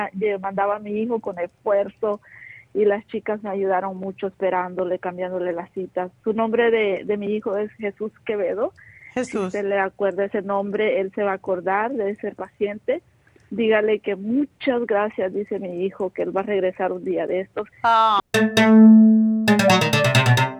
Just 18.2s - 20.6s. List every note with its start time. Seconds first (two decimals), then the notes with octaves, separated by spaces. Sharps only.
18.34 A3
18.57 A3
19.48 G#3
19.59 G3
19.70 F#3
19.81 D#3
19.93 D3
20.04 C3
20.15 C3
20.26 B2
20.37 C3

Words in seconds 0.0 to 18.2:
yo mandaba a mi hijo con esfuerzo y las chicas me ayudaron mucho esperándole, cambiándole las citas. Su nombre de, de mi hijo es Jesús Quevedo. Jesús. Si usted le acuerda ese nombre, él se va a acordar de ese paciente dígale que muchas gracias, dice mi hijo, que él va a regresar un día de estos. Ah.